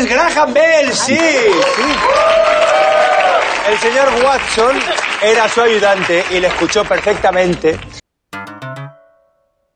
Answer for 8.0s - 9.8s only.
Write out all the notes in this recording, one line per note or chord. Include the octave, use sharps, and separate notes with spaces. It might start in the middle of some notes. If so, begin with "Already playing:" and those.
G2
G#2
C3
C#3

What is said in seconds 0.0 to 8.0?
es Graham Bell, sí. sí. El señor Watson era su ayudante y le escuchó perfectamente